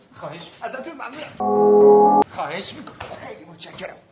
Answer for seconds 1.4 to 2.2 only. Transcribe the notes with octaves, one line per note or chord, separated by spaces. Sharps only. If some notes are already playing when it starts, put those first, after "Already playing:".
Already playing: G#2 B3 F#4
E3
C#3
D4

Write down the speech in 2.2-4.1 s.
خواهش می‌کنم. خیلی متشکرم.